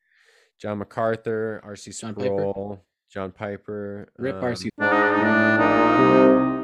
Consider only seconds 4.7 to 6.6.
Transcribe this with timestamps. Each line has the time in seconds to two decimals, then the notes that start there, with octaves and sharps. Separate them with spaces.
4.80 G#2 D4
4.91 D#4
5.02 D4
5.13 D#4
5.19 A2 D4
5.58 A#1 A#2 D#4
5.96 C2 C3